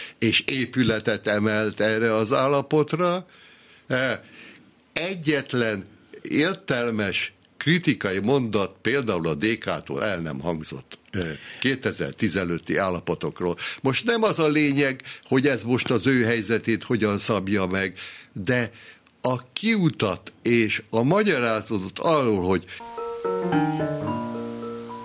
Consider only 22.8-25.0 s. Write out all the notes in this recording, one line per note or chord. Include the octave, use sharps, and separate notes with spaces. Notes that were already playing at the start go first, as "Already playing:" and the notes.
Already playing: A#3
A#4
F#3 A#4
F3
D#3 D4
D3 D#5
G#2
A#2 B5
A#4
A#4
B5